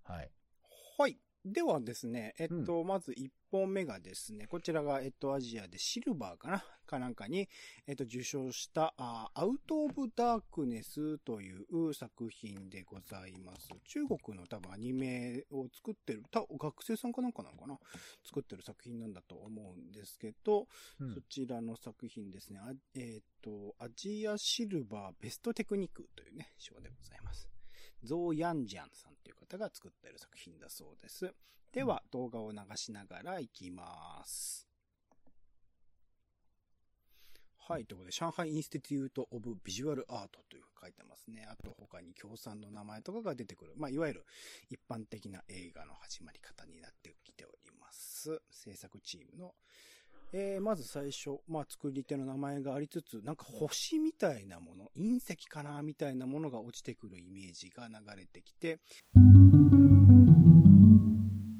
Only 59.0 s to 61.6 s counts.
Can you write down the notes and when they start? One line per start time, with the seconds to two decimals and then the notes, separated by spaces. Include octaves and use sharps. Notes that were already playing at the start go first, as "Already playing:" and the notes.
59.15 G2 B3
59.35 C#4
59.53 D3 D4
59.72 C#4
59.90 G2 C#4
60.09 B3
60.27 D3 E3
60.46 E3
60.65 G2 G3
60.83 A3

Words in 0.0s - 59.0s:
はい。はい。ではですね、えっと、まず1本目がですね、こちらが、えっと、アジアでシルバーかな？かなんかに、えっと、受賞した、あアウト・オブ・ダークネスという作品でございます。中国の多分アニメを作ってる、た学生さんかなんかなのかな？作ってる作品なんだと思うんですけど、うん。そちらの作品ですね、あえっと、アジアシルバーベストテクニックというね、賞でございます。ゾー・ヤンジャンさんという方が作っている作品だそうです。では、動画を流しながら行きます。はい。ということで、上海インスティテュート・オブ・ビジュアル・アートという書いてますね。あと、他に協賛の名前とかが出てくる。まあ、いわゆる一般的な映画の始まり方になってきております。制作チームの。えー、まず最初、まあ、作り手の名前がありつつ、なんか星みたいなもの、隕石かなみたいなものが落ちてくるイメージが流れてきて、